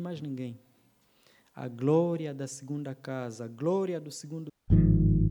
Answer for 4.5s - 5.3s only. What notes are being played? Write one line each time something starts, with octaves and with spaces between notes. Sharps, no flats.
G1 G#2 D#3 F3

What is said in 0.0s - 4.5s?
mais ninguém. A glória da segunda casa, a glória do segundo